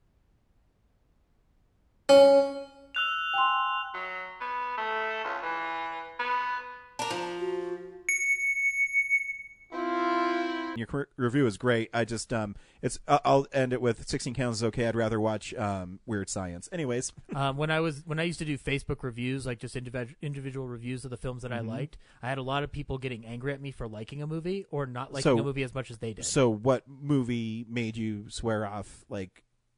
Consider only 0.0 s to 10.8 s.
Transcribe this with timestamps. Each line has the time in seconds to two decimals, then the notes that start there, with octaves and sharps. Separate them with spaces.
2.09 C#4
2.95 E6 F#6 F7
3.34 G5 G#5 C6
3.94 F#3
4.41 B3
4.77 A3
5.24 C#2
5.42 E3
6.19 B3
6.99 D4 A#4
7.10 F3
7.40 F#4
8.09 C#7
9.73 C4 E4 F4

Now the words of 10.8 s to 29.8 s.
Your review is great. I just um, it's uh, I'll end it with Sixteen Candles is okay. I'd rather watch um, Weird Science. Anyways, um, when I was when I used to do Facebook reviews, like just individ- individual reviews of the films that Mm-hmm. I liked, I had a lot of people getting angry at me for liking a movie or not liking So- a movie as much as they did. so what movie made you swear off like